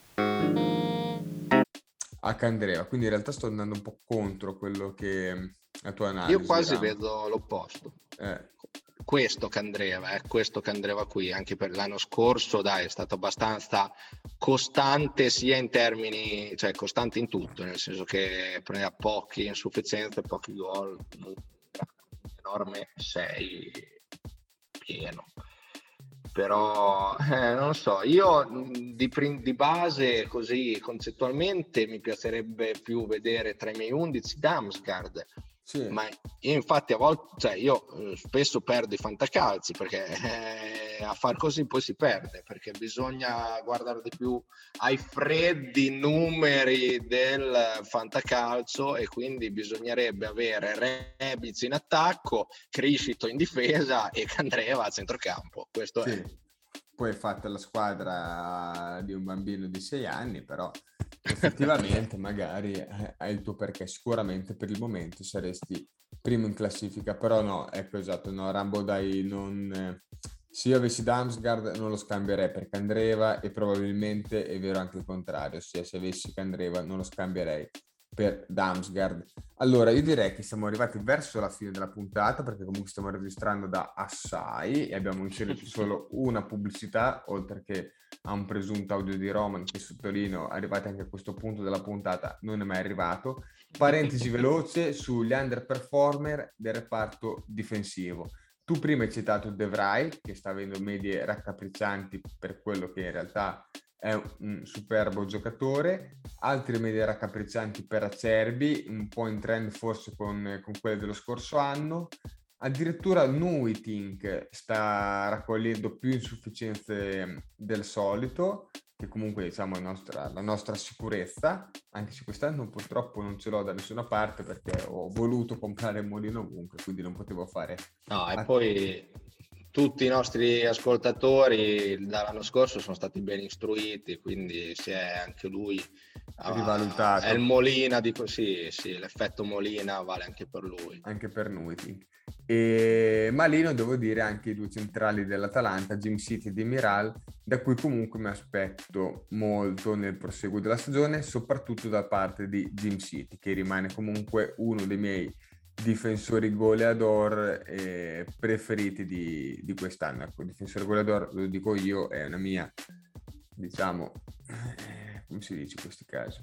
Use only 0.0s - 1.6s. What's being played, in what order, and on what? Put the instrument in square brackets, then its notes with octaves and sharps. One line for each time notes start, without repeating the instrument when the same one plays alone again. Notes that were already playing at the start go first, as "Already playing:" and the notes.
[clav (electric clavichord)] G#2 [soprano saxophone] F#4
[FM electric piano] D#3 F3 D4
[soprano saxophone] A#3
[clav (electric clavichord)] C3 E5 A#5 [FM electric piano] G#3 C4 D#4 [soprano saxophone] F#4